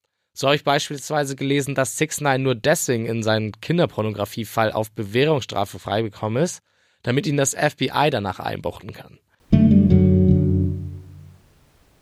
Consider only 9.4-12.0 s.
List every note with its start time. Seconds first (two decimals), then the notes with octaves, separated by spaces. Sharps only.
9.52 F#2 D3 A3
9.71 G3
9.90 F#2 D3 F#3
10.28 F#2 D3